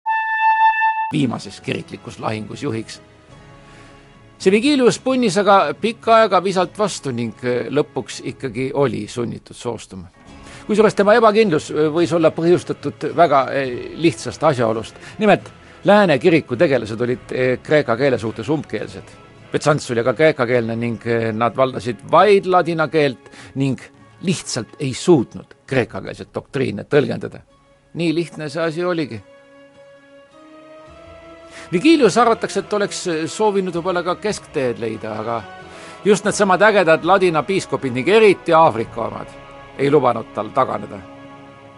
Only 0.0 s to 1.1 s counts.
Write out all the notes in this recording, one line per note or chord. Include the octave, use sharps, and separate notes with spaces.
A5